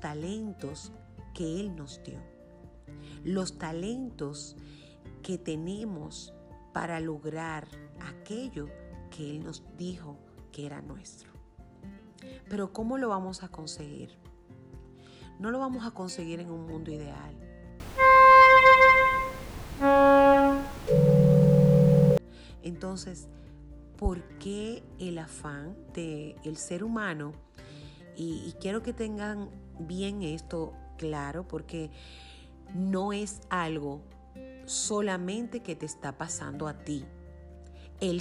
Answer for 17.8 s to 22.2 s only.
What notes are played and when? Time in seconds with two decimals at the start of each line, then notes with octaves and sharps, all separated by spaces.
17.98 C5
19.79 C#4
20.89 D3 E3 F#3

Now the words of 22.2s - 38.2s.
Entonces, ¿por qué el afán del ser humano? Y, y quiero que tengan bien esto claro porque no es algo solamente que te está pasando a ti. El